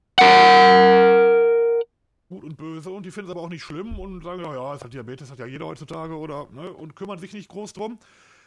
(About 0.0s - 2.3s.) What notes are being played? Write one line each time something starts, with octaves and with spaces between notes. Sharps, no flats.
A#4 F#5